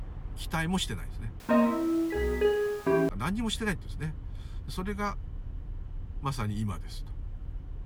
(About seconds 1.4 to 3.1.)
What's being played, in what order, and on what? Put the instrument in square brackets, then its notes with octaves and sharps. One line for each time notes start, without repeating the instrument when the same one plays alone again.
[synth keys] A#3 C4 A#4 C#5 D#5
E4
B1 G#4 B6
G#4
E3 C#4 G4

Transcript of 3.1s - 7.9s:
何にもしてないってですね。それがまさに今ですと。